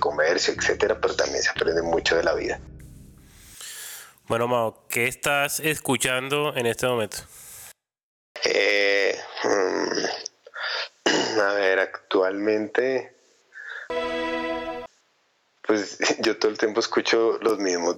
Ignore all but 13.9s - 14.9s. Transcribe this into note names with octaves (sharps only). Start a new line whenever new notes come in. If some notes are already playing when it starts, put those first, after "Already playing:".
Already playing: B3 E4 B4 E5